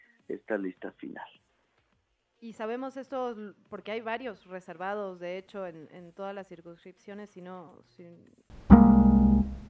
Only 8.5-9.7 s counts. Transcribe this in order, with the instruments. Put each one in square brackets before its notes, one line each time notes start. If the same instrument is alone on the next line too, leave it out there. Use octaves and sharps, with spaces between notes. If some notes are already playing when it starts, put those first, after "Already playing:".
[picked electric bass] C2 G3 G#3 A#3